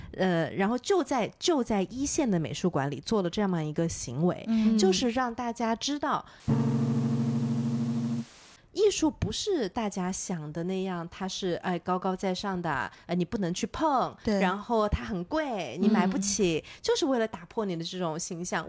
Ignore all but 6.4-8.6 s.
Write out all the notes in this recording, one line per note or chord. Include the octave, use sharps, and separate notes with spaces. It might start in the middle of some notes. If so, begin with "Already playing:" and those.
A#2 C#3 A3 A#3